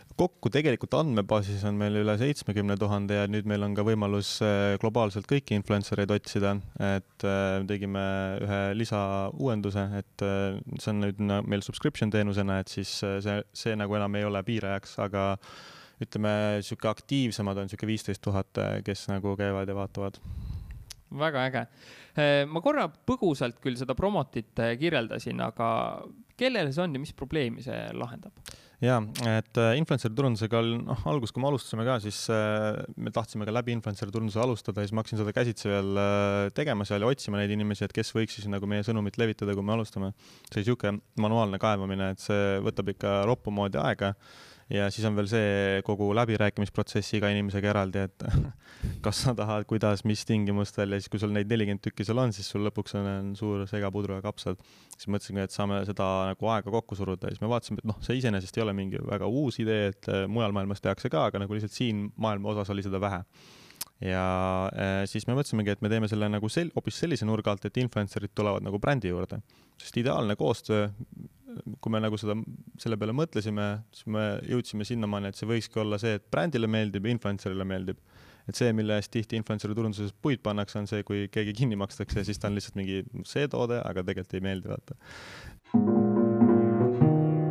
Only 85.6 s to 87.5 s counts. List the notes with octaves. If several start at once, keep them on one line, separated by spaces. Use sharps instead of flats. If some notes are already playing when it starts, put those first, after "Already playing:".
G#2
A#2
G#2
A#2
G#2
A#2
B2
D#3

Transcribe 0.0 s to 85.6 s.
kokku tegelikult andmebaasis on meil üle seitsmekümne tuhande ja nüüd meil on ka võimalus globaalselt kõiki influencer eid otsida et tegime ühe lisauuenduse, et see on nüüd meil subscription teenusena, et siis see, see nagu enam ei ole piirajaks, aga ütleme, niisugune aktiivsemad on niisugune viisteist tuhat, kes nagu käivad ja vaatavad väga äge. ma korra põgusalt küll seda promotit kirjeldasin, aga kellele see on ja mis probleemi see lahendab? ja, et äh, influencer turundusega oli, noh, alguses, kui me alustasime ka, siis äh, me tahtsime ka läbi influencer turunduse alustada ja siis ma hakkasin seda käsitsi veel äh, tegema seal ja otsima neid inimesi, et kes võiks siis nagu meie sõnumit levitada, kui me alustame. see niisugune manuaalne kaevamine, et see võtab ikka roppu moodi aega ja siis on veel see kogu läbirääkimisprotsess iga inimesega eraldi, et kas sa tahad, kuidas, mis tingimustel ja siis, kui sul neid nelikümmend tükki seal on, siis sul lõpuks on, on suur segapudru ja kapsad. siis mõtlesingi, et saame seda nagu aega kokku suruda ja siis me vaatasime, et noh, see iseenesest ei ole mingi väga uus idee, et äh, mujal maailmas tehakse ka, aga nagu lihtsalt siin maailma osas oli seda vähe ja äh, siis me mõtlesimegi, et me teeme selle nagu sel-, hoopis sellise nurga alt, et influencer'id tulevad nagu brändi juurde. sest ideaalne koostöö, kui me nagu seda, selle peale mõtlesime, siis me jõudsime sinnamaani, et see võikski olla see, et brändile meeldib influencer'ile meeldib. et see, mille eest tihti influencer'i turunduses puid pannakse, on see, kui keegi kinni makstakse, siis ta on lihtsalt mingi see toode, aga tegelikult ei meeldi, vaata.